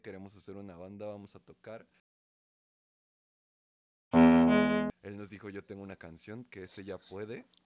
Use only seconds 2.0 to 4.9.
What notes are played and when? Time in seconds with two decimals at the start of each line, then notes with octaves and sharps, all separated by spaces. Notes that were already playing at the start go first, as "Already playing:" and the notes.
4.13 E2
4.48 G#3